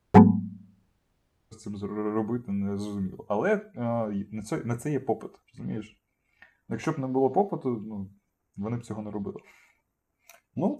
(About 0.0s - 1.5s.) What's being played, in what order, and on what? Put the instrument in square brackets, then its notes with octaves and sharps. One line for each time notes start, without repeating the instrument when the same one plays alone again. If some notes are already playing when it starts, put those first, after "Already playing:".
[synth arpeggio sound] G#2 F#3 G#3 A3 B3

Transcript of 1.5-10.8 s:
з цим робити, не зрозуміло. Але е, на це на це є попит, розумієш? Якщо б не було попиту, ну, вони б цього не робили. Ну,